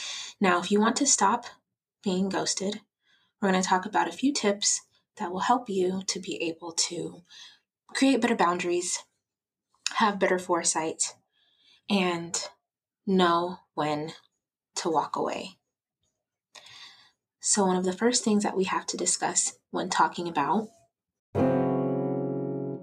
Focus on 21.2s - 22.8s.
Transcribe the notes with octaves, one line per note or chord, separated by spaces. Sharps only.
C#3 E3 F#3 B3 C4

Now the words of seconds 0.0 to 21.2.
now if you want to stop being ghosted, we're going to talk about a few tips that will help you to be able to create better boundaries, have better foresight, and know when to walk away. So, one of the first things that we have to discuss when talking about